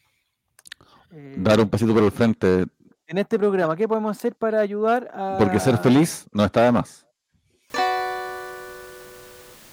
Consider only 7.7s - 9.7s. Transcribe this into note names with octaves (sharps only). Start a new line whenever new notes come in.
F#4 B4 D5